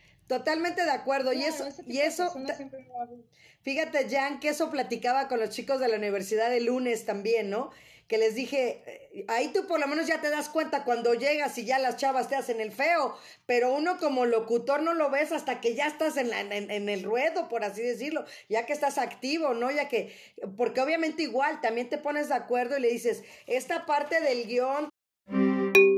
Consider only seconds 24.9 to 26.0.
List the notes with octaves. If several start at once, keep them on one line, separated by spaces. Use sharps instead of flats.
G3 C4 G4
G4